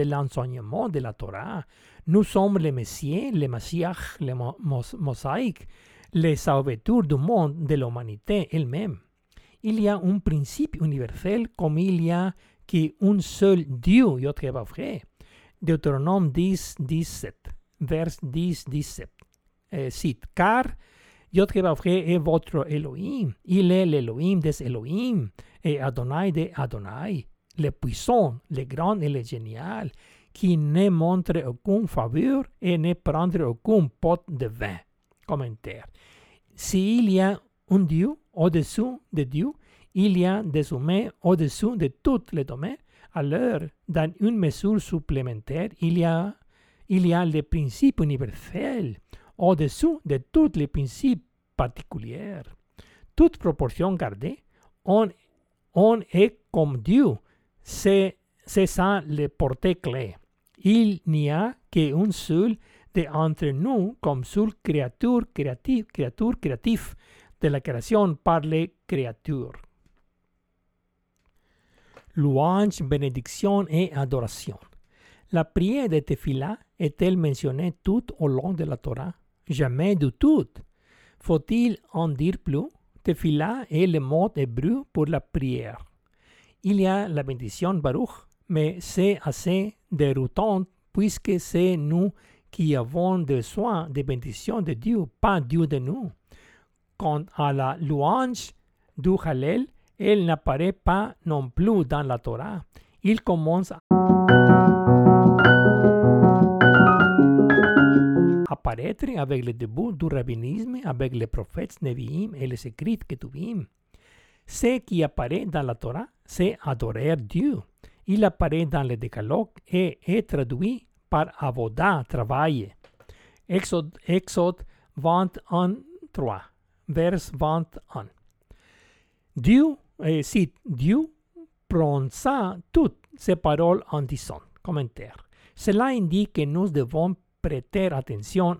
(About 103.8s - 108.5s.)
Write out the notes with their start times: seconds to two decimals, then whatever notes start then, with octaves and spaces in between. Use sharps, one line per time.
103.91 F#3
104.09 F#3
104.29 B2 F#6
104.49 F#3
104.67 F#3
104.86 B2
105.06 F#3
105.26 F#3
105.39 F6
105.44 B2 F#6
105.65 G#3
105.84 G#3
106.03 B2
106.22 F#3
106.41 F#3
106.61 B2 F#6
106.74 F6
106.80 F#3
106.87 D#6
106.99 F#3 F6
107.18 C#3
107.38 G#3
107.50 G#6
107.58 G#3
107.63 F#6
107.76 C#3 F6
107.95 C#3
108.16 F3